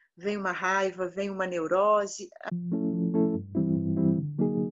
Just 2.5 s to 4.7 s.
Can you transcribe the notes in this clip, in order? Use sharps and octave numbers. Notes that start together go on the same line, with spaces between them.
F3
A3 C#4 E4 A4
F3
A3 C#4 E4 A4
G2
E3 G3 C4 E4
G2
E3 G3 C4 E4
D3
F#3 A#3 D#4 G#4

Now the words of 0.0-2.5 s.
vem uma raiva, vem uma neurose,